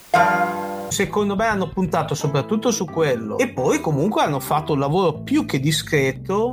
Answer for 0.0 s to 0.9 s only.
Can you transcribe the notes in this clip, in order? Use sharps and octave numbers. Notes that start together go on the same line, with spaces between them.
G2 F3 F5